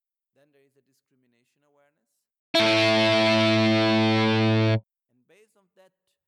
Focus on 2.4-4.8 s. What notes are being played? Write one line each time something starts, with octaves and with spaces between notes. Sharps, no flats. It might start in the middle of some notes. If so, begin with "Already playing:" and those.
A2 E4